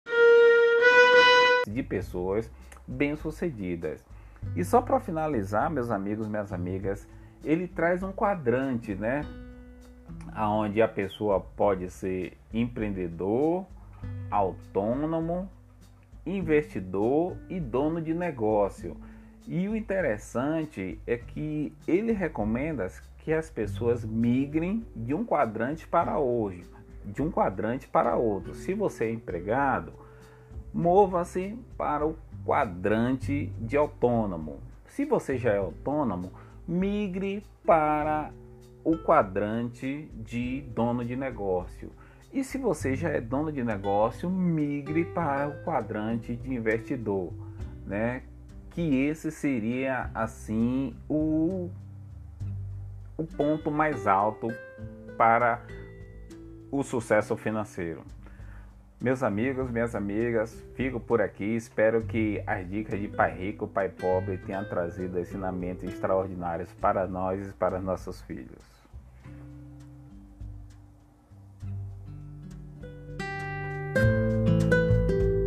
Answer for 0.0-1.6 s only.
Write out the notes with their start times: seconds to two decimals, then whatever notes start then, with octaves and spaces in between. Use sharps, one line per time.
0.10 A#4
0.80 B4
1.16 B4